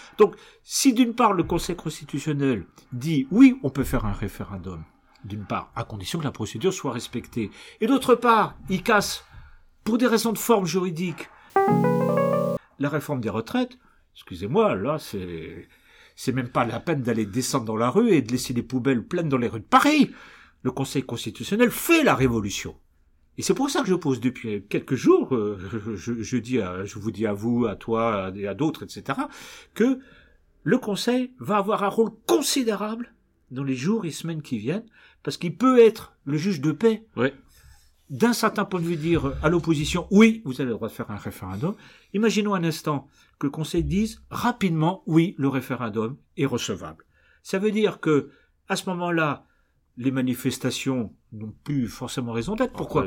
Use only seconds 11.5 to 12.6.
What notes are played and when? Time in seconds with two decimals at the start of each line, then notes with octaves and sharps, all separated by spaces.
11.56 G4
11.68 C#3 F3 A#3 G#4
11.84 B4
12.01 C5
12.09 D5
12.17 C#5
12.33 D5